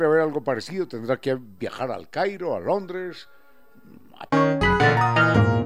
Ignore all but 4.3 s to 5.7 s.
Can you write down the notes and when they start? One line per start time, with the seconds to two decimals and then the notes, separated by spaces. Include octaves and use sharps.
4.32 D#3 C#4 C#5
4.61 F1 F#2 G#4 B5 F#6
4.80 A1 A#2 D3 F#5 A6
4.97 A#5 D#6
5.16 E3 D#5 F6
5.34 E2 G#2 A#3 A#4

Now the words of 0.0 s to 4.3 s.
a ver algo parecido tendrá que viajar al Cairo, a Londres, a